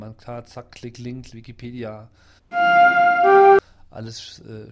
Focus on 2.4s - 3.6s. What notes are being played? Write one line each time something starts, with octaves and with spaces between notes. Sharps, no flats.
F5
G4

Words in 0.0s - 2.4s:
man klar, zack, Klick, Link, Wikipedia,